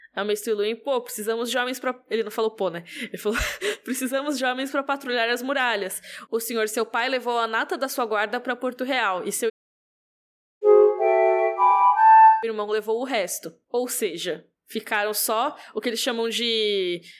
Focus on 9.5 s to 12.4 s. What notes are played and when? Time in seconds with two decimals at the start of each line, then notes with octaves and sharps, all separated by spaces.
10.63 F#4 G#4 C5
10.99 F#4 A4 E5 G5
11.59 G5 G#5 B5 D6
11.97 A5 G6